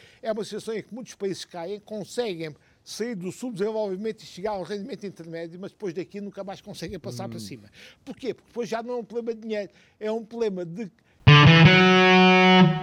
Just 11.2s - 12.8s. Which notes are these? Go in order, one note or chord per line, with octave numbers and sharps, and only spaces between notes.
D3
E3
F#3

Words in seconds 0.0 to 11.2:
É uma situação em que muitos países caem, conseguem sair do subdesenvolvimento e chegar ao rendimento intermédio, mas depois daqui nunca mais conseguem passar hum. para cima. Porquê? Porque depois já não é um problema de dinheiro, é um problema de